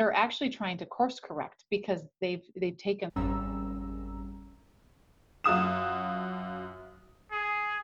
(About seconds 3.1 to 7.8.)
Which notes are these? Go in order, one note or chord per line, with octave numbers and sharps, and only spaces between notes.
G#1 F2 G3 C#4 A#5 E6
F#2 F4 F#4 D#6 E7
G#4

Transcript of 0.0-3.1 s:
are actually trying to course correct because they've they've taken